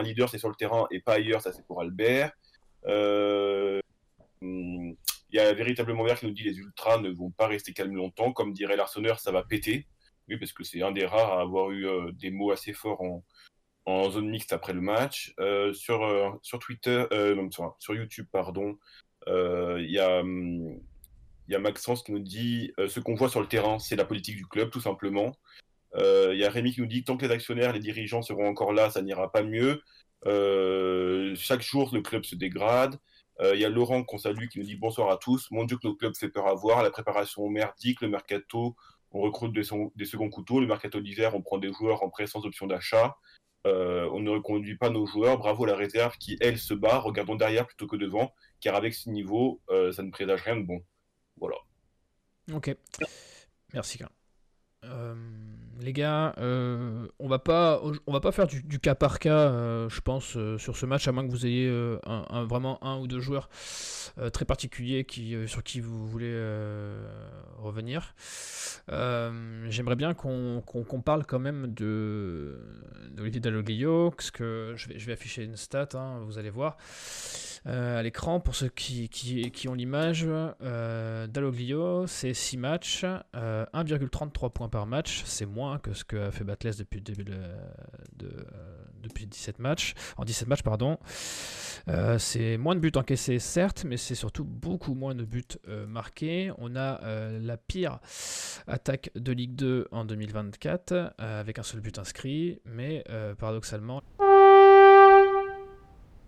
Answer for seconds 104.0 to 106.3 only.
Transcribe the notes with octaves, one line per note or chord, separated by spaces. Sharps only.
G4